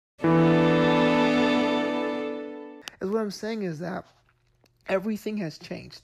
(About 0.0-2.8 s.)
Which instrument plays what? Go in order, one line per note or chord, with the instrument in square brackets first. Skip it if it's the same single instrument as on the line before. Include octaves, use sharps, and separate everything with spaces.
[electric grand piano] E3 [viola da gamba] B3 D4 A4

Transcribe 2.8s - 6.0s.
is what I'm saying is that everything has changed.